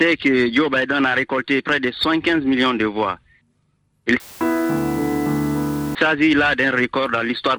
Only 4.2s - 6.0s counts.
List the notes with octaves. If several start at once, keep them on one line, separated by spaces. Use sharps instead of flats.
B3 E4
D2
D3
D2
B3